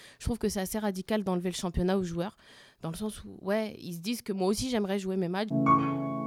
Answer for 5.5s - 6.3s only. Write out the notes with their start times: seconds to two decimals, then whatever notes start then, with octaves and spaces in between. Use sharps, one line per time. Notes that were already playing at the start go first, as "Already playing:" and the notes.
Already playing: C#3 E3 A3
5.66 C#6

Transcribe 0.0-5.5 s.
je trouve que c'est assez radical d'enlever le championnat aux joueurs. Dans le sens où, ouais, ils se disent que moi aussi, j'aimerais jouer mes matchs,